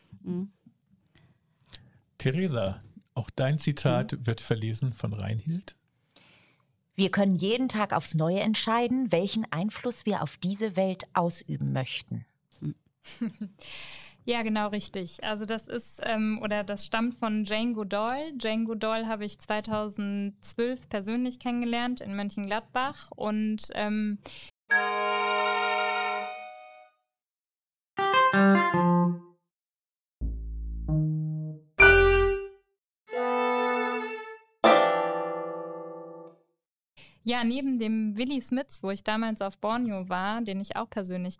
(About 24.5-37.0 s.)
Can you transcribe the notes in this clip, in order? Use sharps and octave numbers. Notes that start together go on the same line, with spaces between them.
G#3 A#4 D#5 F#5 G#6
G4
C5
G3
F4
F3
A1
D#3
F1 G4 F#6 D7
B3 A4 B4 F5 G5
E3 F3 D4 G4